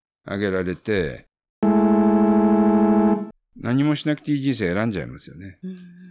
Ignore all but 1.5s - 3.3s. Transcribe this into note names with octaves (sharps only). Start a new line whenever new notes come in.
G#3 A3 E4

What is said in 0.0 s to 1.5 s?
上げられて、